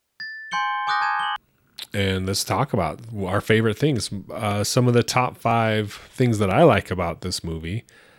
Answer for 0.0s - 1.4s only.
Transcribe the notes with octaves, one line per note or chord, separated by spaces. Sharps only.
A6
G#5 C6 G6 C#7 G7
G#5 D6 D#6 F#6 G6 A#6
A5 G#6 E7
F#7 G7